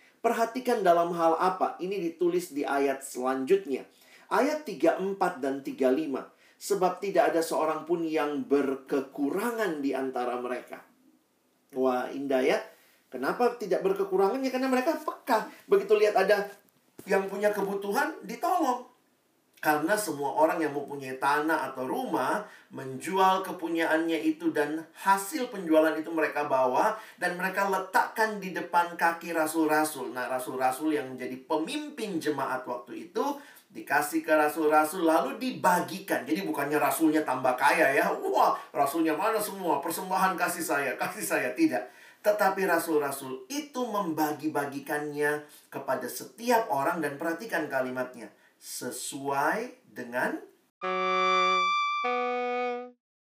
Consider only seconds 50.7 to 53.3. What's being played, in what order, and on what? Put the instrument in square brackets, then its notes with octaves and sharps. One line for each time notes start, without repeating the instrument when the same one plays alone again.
[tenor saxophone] F#3 [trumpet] D6
[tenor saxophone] B3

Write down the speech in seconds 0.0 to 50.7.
Perhatikan dalam hal apa? Ini ditulis di ayat selanjutnya Ayat 34 dan 35. Sebab tidak ada seorang pun yang berkekurangan di antara mereka. Wah, indah ya. Kenapa tidak berkekurangan? Ya karena mereka peka. Begitu lihat ada yang punya kebutuhan, ditolong. Karena semua orang yang mempunyai tanah atau rumah menjual kepunyaannya itu dan hasil penjualan itu mereka bawa dan mereka letakkan di depan kaki rasul-rasul. Nah, rasul-rasul yang menjadi pemimpin jemaat waktu itu dikasih ke rasul-rasul lalu dibagikan. Jadi bukannya rasulnya tambah kaya ya. Wah, rasulnya mana semua? Persembahan kasih saya, kasih saya tidak. Tetapi rasul-rasul itu membagi-bagikannya kepada setiap orang dan perhatikan kalimatnya sesuai dengan